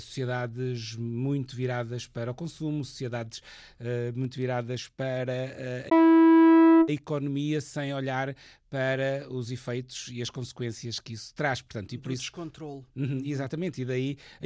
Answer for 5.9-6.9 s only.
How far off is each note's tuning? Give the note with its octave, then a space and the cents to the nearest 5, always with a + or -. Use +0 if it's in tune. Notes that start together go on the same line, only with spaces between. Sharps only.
E4 -15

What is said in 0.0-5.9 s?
sociedades muito viradas para o consumo, sociedades uh, muito viradas para uh,